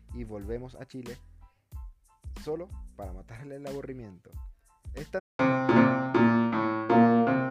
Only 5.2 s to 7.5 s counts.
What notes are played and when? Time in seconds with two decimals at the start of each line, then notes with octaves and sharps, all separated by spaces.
5.39 C3
5.69 A#2
5.76 C3
6.14 A#2
6.52 A2
6.90 A#2 A#3
7.27 C3